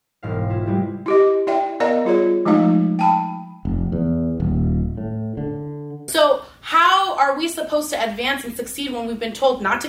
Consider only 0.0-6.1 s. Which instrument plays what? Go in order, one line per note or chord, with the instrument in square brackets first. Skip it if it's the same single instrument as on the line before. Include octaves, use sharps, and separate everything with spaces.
[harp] E1 G#2 F5
E4 F4
C3 G3 G#3
[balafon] E4 G4 D#5
E4 D5 E5 G5
B3 A#4 D5 D#5 F5 A#5
G3 F4 G#4 C#5
F3 G#3 A3 D#4 F5
G5 A5 B5
[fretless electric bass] F1
E2
D#1
A2
D3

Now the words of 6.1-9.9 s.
So how are we supposed to advance and succeed when we've been told not to